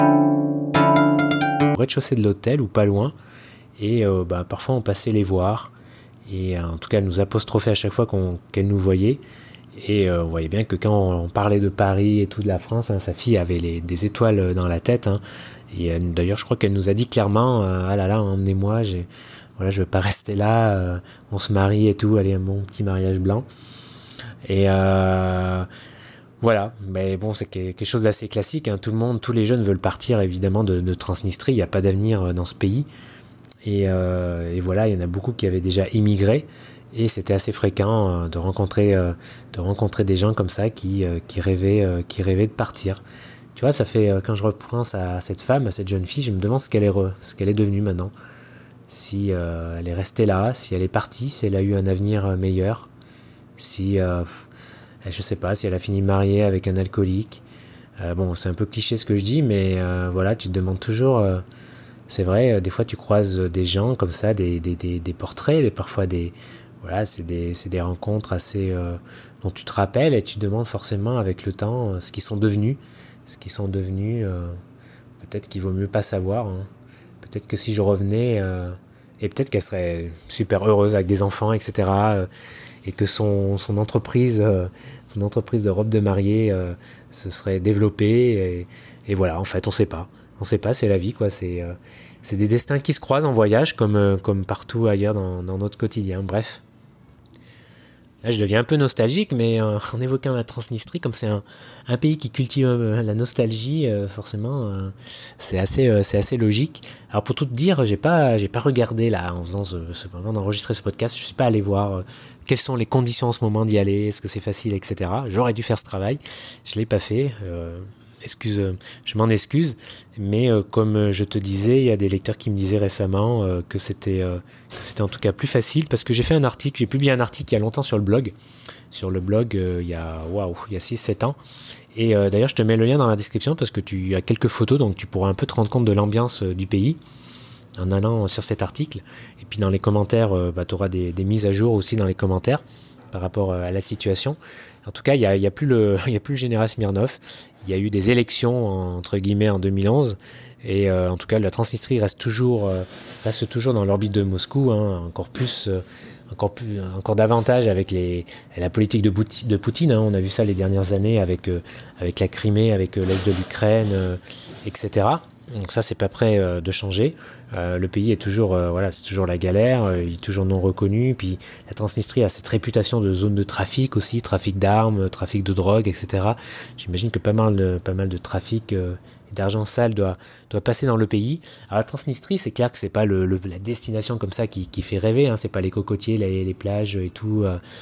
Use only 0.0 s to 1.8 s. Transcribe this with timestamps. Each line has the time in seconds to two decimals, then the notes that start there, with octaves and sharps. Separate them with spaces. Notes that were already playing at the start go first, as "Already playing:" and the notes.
Already playing: D3 F3 C#4 E4 G5
0.74 D3 F3 C#4 E4 F5
0.96 F5
1.19 F5
1.31 F5
1.41 G5
1.60 D3